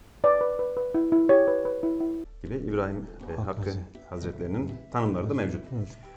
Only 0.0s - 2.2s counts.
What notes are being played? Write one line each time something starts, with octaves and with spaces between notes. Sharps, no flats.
B4 D5
B4
B4
B4
E4
E4
G4 C#5
B4
B4
E4
E4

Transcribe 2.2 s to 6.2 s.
gibi İbrahim e, Hakkı Hakkı Hazretleri. Hazretlerinin tanımları da mevcut. Evet.